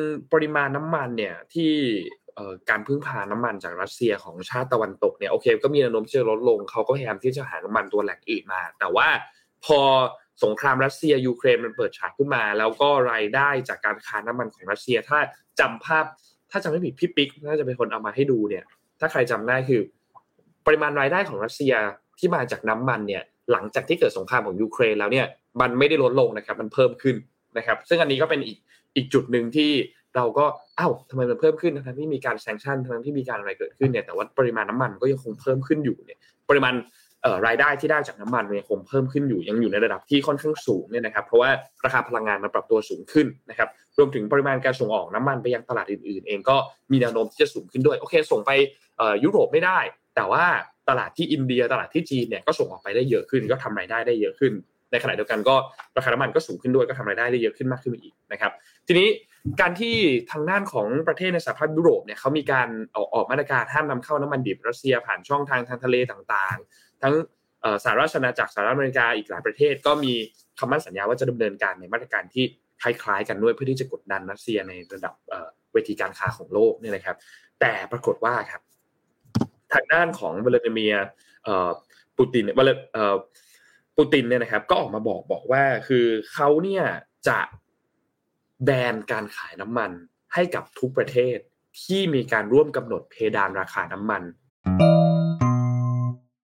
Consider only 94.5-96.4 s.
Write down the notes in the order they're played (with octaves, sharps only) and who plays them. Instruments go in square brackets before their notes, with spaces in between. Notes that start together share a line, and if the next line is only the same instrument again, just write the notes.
[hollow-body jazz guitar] F#2
[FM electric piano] E3 D#5 F5 [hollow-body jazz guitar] D5
[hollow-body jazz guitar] B2 [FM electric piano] C6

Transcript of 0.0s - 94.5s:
ปริมาณน้ำมันเนี่ยที่การพึ่งพาน้ำมันจากรัสเซียของชาติตะวันตกเนี่ยโอเค ก็มีแนวโน้มที่จะลดลงเขาก็พยายามที่จะหาน้ำมันตัวแหล่งอื่นมา แต่ว่าพอสงครามรัสเซียยูเครนมันเปิดฉากขึ้นมา แล้วก็รายได้จากการค้าน้ำมันของรัสเซีย ถ้าจำภาพถ้าจำไม่ผิดพี่ปิ๊กน่าจะเป็นคนเอามาให้ดูเนี่ยถ้าใครจำได้คือปริมาณรายได้ของรัสเซียที่มาจากน้ำมันเนี่ย หลังจากที่เกิดสงครามของยูเครนแล้วเนี่ยมันไม่ได้ลดลงนะครับ มันเพิ่มขึ้นนะครับ ซึ่งอันนี้ก็เป็นอีกอีกจุดหนึ่งที่เราก็อ้าวทำไมมันเพิ่มขึ้นทั้งที่มีการแซงชั่นทั้งที่มีการอะไรเกิดขึ้นเนี่ยแต่ว่าปริมาณน้ำมันก็ยังคงเพิ่มขึ้นอยู่เนี่ยปริมาณรายได้ที่ได้จากน้ำมันยังคงเพิ่มขึ้นอยู่ยังอยู่ในระดับที่ค่อนข้างสูงเนี่ยนะครับเพราะว่าราคาพลังงานมันปรับตัวสูงขึ้นนะครับรวมถึงปริมาณการส่งออกน้ำมันไปยังตลาดอื่นๆ เองก็มีแนวโน้มที่จะสูงขึ้นด้วยโอเค ส่งไปยุโรปไม่ได้แต่ว่าตลาดที่อินเดียตลาดที่จีนเนี่ยก็ส่งออกไปได้เยอะขึ้น ก็ทำรายได้ได้เยอะขึ้นในขณะเดียวกันก็ราคาน้ำมันก็สูงขึ้นด้วยก็ทำรายได้ได้เยอะขึ้นมากขึ้นอีกนะครับทีนี้การที่ทางด้านของประเทศในสหภาพยุโรปเนี่ยเขามีการออกออกมาตรการห้ามนำเข้าน้ำมันดิบรัสเซียผ่านช่องทางทางทะเลต่างๆ ทั้งสหรัฐอาณาจักรสหรัฐอเมริกาอีกหลายประเทศ ก็มีคำมั่นสัญญาว่าจะดำเนินการในมาตรการที่คล้ายๆ กันด้วยเพื่อที่จะกดดันรัสเซียในระดับเวทีการค้าของโลกเนี่ยนะครับแต่ปรากฏว่าครับทางด้านของวลาดิเมียปูตินวลปูตินเนี่ยนะครับ ก็ออกมาบอกบอกว่าคือเขาเนี่ยจะแบนการขายน้ำมันให้กับทุกประเทศที่มีการร่วมกำหนดเพดานราคาน้ำมัน